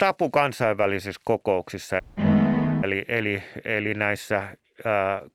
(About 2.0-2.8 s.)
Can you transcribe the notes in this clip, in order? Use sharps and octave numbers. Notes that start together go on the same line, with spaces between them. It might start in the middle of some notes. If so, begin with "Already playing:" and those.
F#2 D#3 G#3 A3 B3